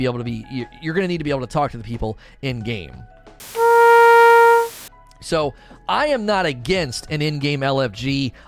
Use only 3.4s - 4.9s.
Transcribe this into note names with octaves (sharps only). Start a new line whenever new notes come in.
A#4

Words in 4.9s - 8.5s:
So I am not against an in-game LFG.